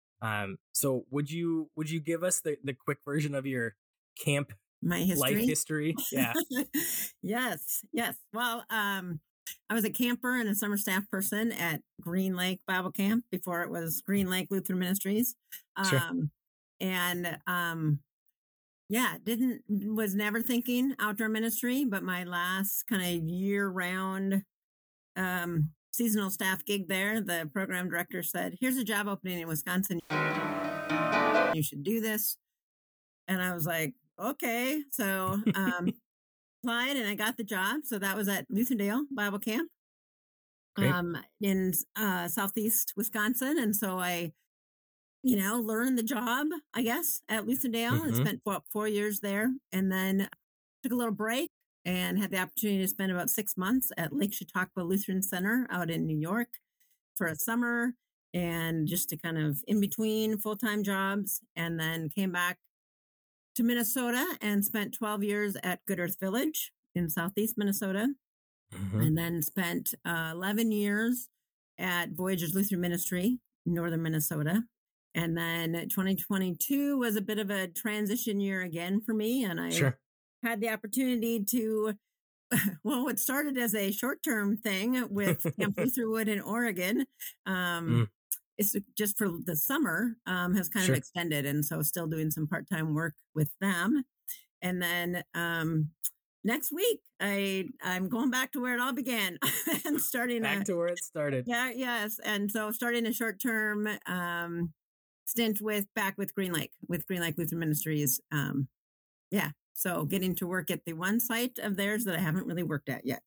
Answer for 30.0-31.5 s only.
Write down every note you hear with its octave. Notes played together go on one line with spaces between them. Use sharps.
D#3 F#3 G#3 B3
G2 E3
D#4
A#2 E3 D#4 F4
G#3 A3 B3 D#4 F4 D5
F2 C3 B4 C5 E5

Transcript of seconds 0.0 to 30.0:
um, so would you would you give us the, the quick version of your camp my history? life history? Yeah. yes. Yes. Well, um, I was a camper and a summer staff person at Green Lake Bible Camp before it was Green Lake Lutheran Ministries. Um, sure. and um, yeah, didn't was never thinking outdoor ministry, but my last kind of year round um seasonal staff gig there, the program director said, Here's a job opening in Wisconsin.